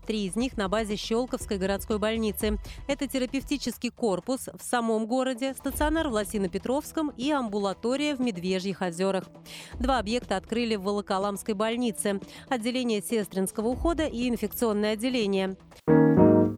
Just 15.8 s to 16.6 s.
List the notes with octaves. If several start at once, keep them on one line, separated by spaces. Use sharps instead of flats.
D#3 A#3 C#4
G#2 F#3 A#3 D#4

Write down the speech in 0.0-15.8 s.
Три из них на базе Щелковской городской больницы. Это терапевтический корпус в самом городе, стационар в Лосино-Петровском и амбулатория в Медвежьих озерах. Два объекта открыли в Волоколамской больнице. Отделение сестринского ухода и инфекционное отделение.